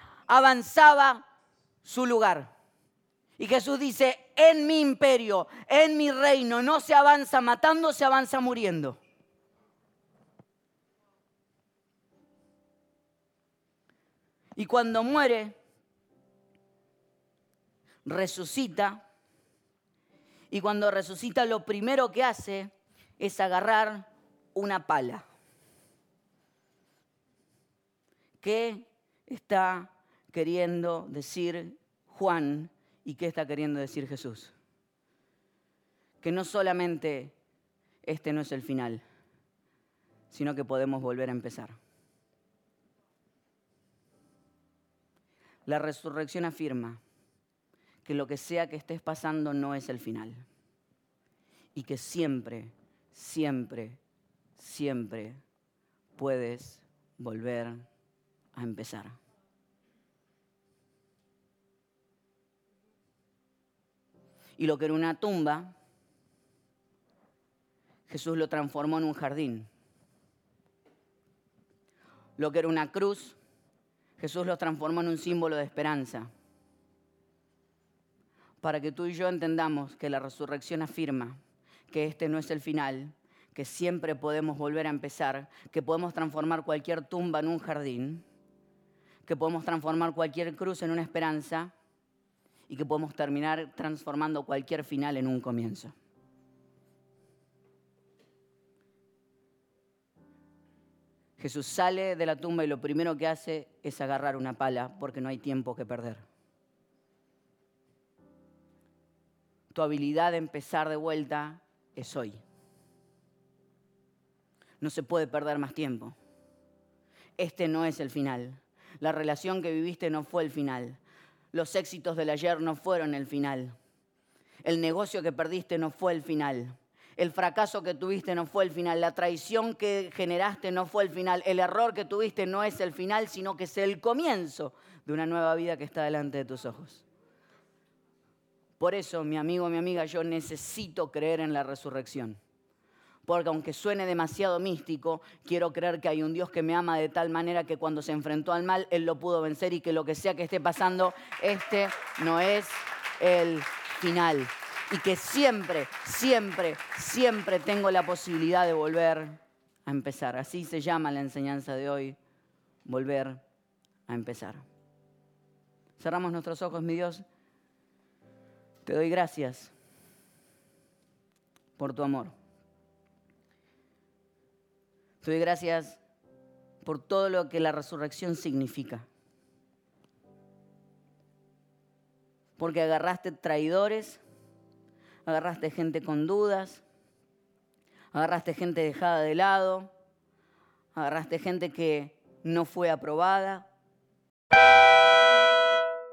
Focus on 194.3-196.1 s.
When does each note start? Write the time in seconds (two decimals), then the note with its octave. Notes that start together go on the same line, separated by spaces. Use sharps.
194.53 B4 E5 G5